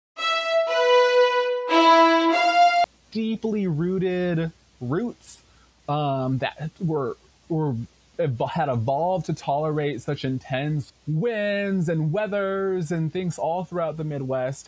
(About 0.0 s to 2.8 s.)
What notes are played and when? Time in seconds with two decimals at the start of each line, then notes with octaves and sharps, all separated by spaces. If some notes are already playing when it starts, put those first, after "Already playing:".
0.17 E5
0.68 B4
1.70 E4
2.33 F5